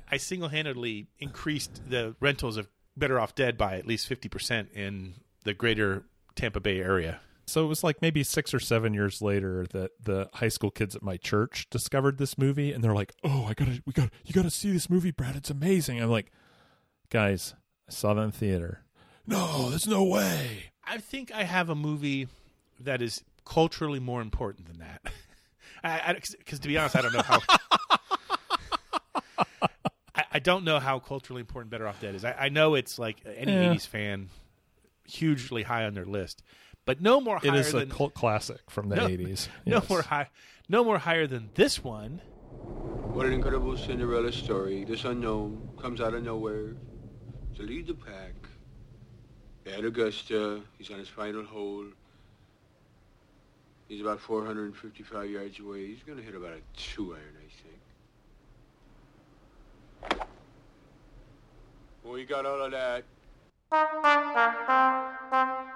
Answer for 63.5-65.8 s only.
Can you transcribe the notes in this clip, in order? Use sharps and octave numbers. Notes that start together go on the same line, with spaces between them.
D#4
D4
A#3
C4
C4